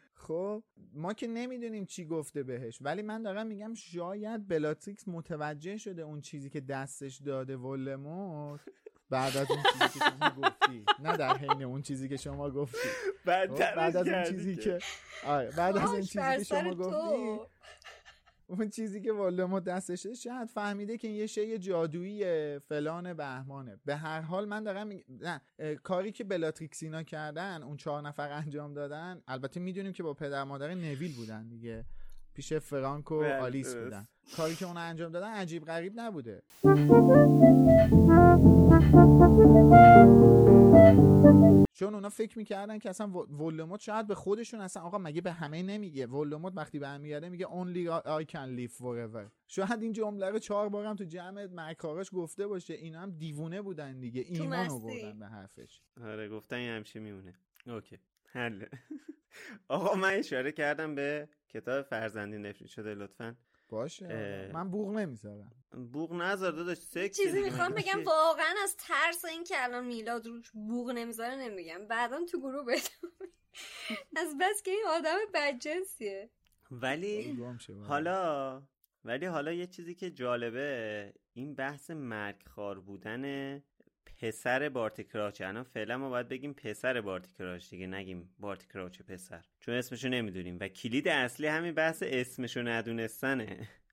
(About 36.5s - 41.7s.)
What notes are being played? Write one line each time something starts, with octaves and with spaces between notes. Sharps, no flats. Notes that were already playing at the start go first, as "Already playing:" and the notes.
D3 G4
A3 C4 F4 A#4
C5
D3 D5
A3 C4 F4 E5
F1 E5
F2 E3 A3
E4
F1 F4
F2 E3 A3
D2 E4
D3 A3 F4
D2 F4
A4
D3
A3 E5
A#2 F5
G3 A#3
A#2
G3 A#3
G2 E5
D3 G3
G2 D5
E5
G3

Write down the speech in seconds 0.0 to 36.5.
خب ما که نمی‌دونیم چی گفته بهش ولی من دارم میگم شاید بلاتریکس متوجه شده اون چیزی که دستش داده ولموت بعد از اون چیزی که شما گفتی. نه در حین اون چیزی که شما گفتی. بعد از اون چیزی که. آره بعد از اون چیزی که سر شما. گفتی. اون چیزی که ولدمورت دستشه شاید فهمیده که این یه شی جادویی فلان بهمانه. به هر حال من دارم نه کاری که بلاتریکسینا کردن اون چهار نفر انجام دادن البته می‌دونیم که با پدر مادر نویل بودن دیگه. پیش فرانک و آلیس بودن. کاری که اونا انجام دادن عجیب غریب نبوده.